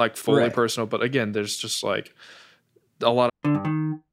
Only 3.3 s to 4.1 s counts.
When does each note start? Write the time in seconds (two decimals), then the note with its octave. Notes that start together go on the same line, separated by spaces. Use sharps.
3.44 D3
3.55 G2
3.65 D#3